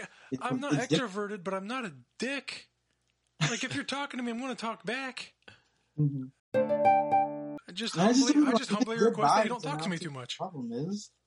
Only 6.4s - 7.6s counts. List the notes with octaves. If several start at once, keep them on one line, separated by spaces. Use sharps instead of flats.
D3 A3 D4 C5
D5
G5
G5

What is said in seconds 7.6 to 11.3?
I just I just humbly, I just like humbly request that you don't talk to me too the much. Problem is